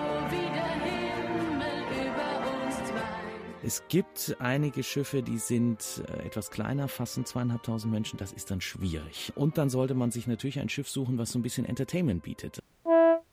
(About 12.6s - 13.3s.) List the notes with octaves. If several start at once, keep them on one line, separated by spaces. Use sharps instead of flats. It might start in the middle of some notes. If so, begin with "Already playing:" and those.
E4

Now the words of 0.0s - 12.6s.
Es gibt einige Schiffe, die sind äh, etwas kleiner, fassen zweieinhalbtausend Menschen. Das ist dann schwierig. Und dann sollte man sich natürlich ein Schiff suchen, was so ein bisschen Entertainment bietet.